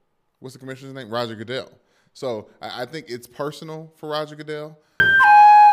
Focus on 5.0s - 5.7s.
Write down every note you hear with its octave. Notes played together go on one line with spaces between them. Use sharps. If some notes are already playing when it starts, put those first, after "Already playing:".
Already playing: G6
C6
G#5